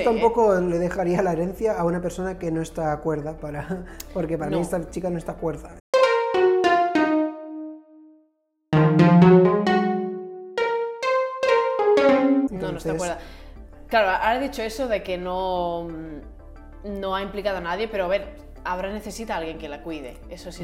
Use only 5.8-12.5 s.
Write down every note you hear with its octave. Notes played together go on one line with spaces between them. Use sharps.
C5
A#4
F#4
F4
D#4
D#3
F3
F3
F#3
G#3
F#4
A#4
C5
C5
A#4
G#4
C#4
C4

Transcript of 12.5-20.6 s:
No, no está acuerdo. Claro, ahora he dicho eso de que no, no ha implicado a nadie, pero a ver, ahora necesita a alguien que la cuide, eso sí